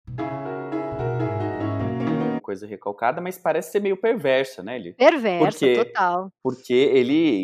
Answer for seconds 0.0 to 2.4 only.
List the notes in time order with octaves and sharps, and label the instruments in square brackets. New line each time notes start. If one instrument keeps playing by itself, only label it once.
[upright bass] B2
[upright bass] C#3 [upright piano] E4 G#4
[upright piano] F#4 A#4
E4 G#4
[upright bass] A#2
[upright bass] B2 [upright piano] F#4 A#4
[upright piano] E4 G#4
[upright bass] G#2
[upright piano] D#4 F#4
[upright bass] G#2
[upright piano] C#4 E4
[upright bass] B2 [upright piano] F#3 A#3
[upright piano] A#3 C#4
[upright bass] D#3
[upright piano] B3 D#4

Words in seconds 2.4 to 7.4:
coisa é recalcada, mas parece ser meio perversa, né? Ele, perversa, porque, total. porque ele,